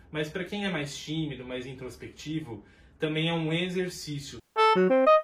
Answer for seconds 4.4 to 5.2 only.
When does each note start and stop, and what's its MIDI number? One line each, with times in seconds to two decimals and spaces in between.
4.57 4.73 69
4.76 4.87 54
4.90 5.04 60
5.06 5.16 75